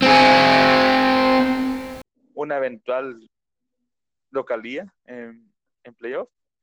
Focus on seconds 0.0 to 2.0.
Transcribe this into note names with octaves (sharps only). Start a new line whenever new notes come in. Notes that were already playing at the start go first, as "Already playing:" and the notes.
C4 G#4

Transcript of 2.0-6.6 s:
una eventual localía en, en playoff.